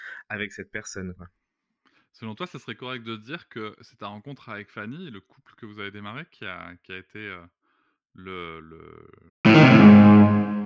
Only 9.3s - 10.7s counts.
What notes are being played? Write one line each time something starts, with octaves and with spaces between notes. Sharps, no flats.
A2
D#3
C3
A2
G#2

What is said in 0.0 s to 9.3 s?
avec cette personne. Selon toi, ce serait correct de dire que c'est ta rencontre avec Fanny, le couple que vous avez démarré, qui a, qui a été euh, le, le,